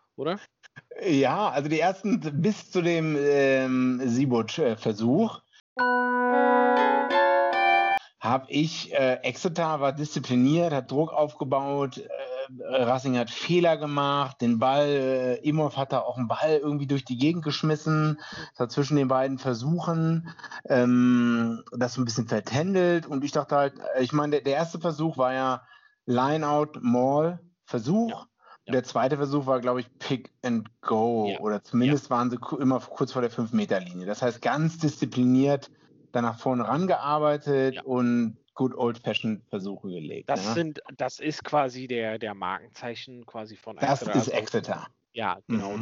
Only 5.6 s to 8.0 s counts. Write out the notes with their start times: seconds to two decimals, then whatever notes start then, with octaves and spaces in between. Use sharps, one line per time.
5.79 B3 B5 F#6
6.30 C#4
6.77 G#4 A4
7.10 F4 C#5 F5 A5
7.53 F4 D5 G5 A6